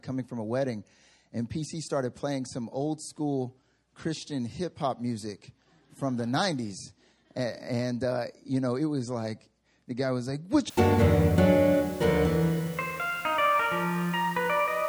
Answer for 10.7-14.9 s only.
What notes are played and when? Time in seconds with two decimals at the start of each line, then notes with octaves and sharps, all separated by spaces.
10.77 D2 G2 G#3 A#3 F#4 A5
10.98 E2 G2 D3 D#3
11.38 F#3 G#3 D4
12.00 D#2 D3 F3 A#4 B4
12.25 E3
12.79 C5
13.00 F5
13.25 D#4
13.38 D5
13.59 A#4
13.72 F3
14.14 A#5
14.36 B4
14.50 D5
14.68 D#5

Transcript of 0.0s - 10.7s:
coming from a wedding, and PC started playing some old school Christian hip hop music from the 90s. And, uh, you know, it was like, the guy was like, what's